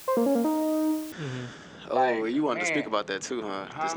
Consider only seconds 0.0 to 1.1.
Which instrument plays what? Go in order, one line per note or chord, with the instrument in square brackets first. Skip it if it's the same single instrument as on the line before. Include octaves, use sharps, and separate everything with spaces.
[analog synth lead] C5
A#3
C#4
A#3
D#4